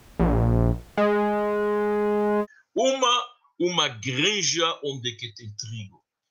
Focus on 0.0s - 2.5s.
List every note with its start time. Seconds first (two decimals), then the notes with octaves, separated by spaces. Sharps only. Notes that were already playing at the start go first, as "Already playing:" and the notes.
0.20 A#1
0.97 G#3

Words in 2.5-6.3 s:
Uma, uma granja onde que tem trigo.